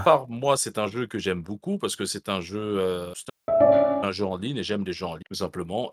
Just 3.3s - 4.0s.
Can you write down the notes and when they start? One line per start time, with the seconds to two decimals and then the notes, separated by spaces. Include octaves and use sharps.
3.48 E5
3.60 C#4 D5